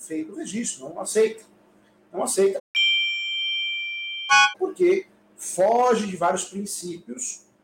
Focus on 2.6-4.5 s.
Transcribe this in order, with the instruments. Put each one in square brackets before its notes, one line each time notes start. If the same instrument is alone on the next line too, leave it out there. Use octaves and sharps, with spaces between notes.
[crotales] D7 G7
[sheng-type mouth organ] G#5 C#6 F#6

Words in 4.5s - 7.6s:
porque foge de vários princípios